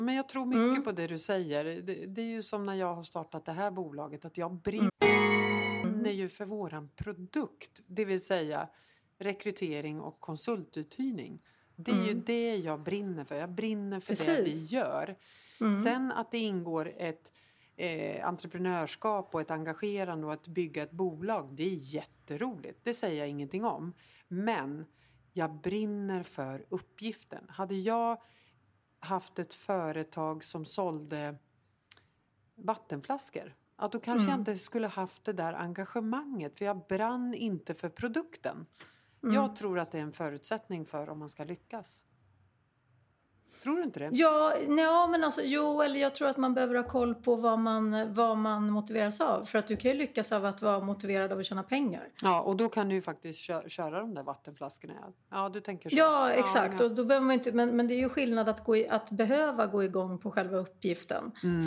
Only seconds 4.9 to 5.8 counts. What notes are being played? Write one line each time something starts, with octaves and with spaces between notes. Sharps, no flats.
G#2 A#3 F#4 G#4 B5 C#7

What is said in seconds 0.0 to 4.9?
Men jag tror mycket mm. på det du säger. Det, det, är ju som när jag har startat det här bolaget att jag brinner